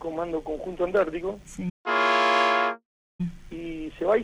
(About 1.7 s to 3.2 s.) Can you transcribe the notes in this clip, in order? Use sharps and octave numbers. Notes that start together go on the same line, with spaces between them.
A#3 E4 F4 G#4 C#5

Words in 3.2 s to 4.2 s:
y se va y